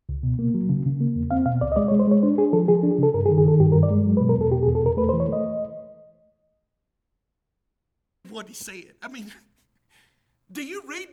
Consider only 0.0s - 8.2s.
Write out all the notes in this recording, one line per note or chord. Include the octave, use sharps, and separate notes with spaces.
C#2
B2
A#3
F#3
C#3
C#3
A#3
E2
C4 F5
B2 F5
C#2 D5
D#5
G#3 D5
C#5
G#3
C5
G#3 C#5
D4 C5
D4 G#4
F3 A4
F3 G#4
D4
G#4
C#3 A4
G2 A#4
G#4
D#3
G#4
D#3 A4
G2 G4
A#4
G2
D5
G#3
F#3
B4
B2
A#4
E2 A4
B2 G4
G#4
E2
A4
E2 A#4
A3 B4
C5
E3
C#5
A3 D#5